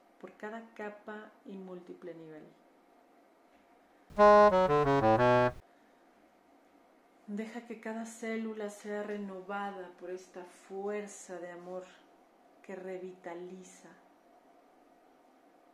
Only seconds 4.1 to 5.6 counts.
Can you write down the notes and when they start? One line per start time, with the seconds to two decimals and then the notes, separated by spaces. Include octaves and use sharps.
4.18 G#3
4.51 F#3
4.68 D3
4.84 C#3
5.01 A2
5.17 B2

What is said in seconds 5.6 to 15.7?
Deja que cada célula sea renovada por esta fuerza de amor que revitaliza